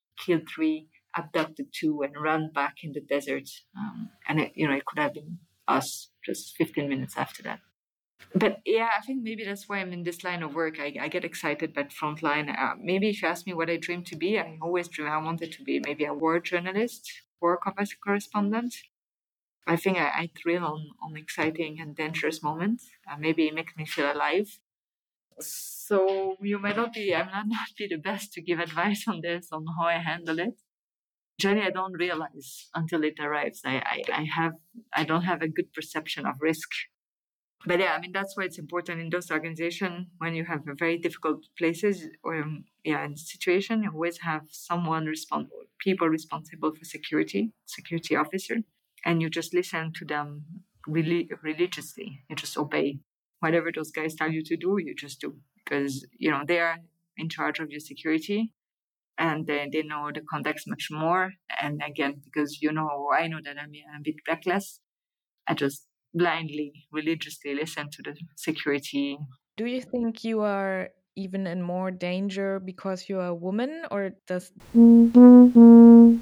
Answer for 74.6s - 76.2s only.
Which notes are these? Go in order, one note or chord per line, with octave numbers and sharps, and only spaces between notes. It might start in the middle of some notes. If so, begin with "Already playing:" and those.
A#3
B3
A#3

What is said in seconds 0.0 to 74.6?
killed three, abducted two, and run back in the desert. Um, and it, you know, it could have been us just 15 minutes after that but yeah, I think maybe that's why I'm in this line of work. I, I get excited by frontline. Uh, maybe if you ask me what I dream to be, I always dream I wanted to be maybe a war journalist, war correspondent. I think I, I thrill on, on exciting and dangerous moments. Uh, maybe it makes me feel alive. So you might not be, I might not be the best to give advice on this, on how I handle it. Generally, I don't realize until it arrives. I, I, I have, I don't have a good perception of risk but yeah, I mean that's why it's important in those organizations when you have very difficult places or um, yeah, in situation, you always have someone responsible, people responsible for security, security officer, and you just listen to them really religiously. You just obey whatever those guys tell you to do. You just do because you know they are in charge of your security, and they, they know the context much more. And again, because you know, I know that I'm a bit reckless. I just blindly, religiously listen to the security. Do you think you are even in more danger because you're a woman, or does